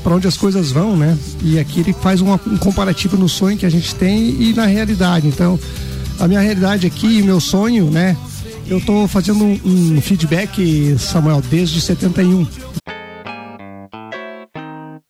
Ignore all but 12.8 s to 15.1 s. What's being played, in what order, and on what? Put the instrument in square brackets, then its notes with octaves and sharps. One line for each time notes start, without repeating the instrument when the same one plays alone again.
[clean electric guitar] F2 G#3 A4
G#2 B2 G3 A#3 G#5
G2
A2
A3 E4 F#4 C5 C#5 E5
D#3 C4 D#4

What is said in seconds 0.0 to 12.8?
para onde as coisas vão, né? E aqui ele faz uma- um comparativo no sonho que a gente tem e na realidade. Então, a minha realidade aqui, meu sonho, né? Eu tô fazendo um, um feedback, Samuel, desde 71 do